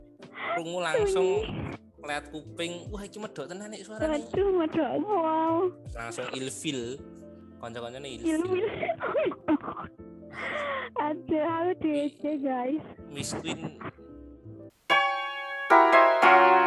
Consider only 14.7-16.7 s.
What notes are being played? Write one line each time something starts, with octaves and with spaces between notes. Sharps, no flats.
C#5 G5 G#5 C#6
E4 F#4 G4 A#4
C5 D#5 E5 G#5
F#3 C#4 F4 F#4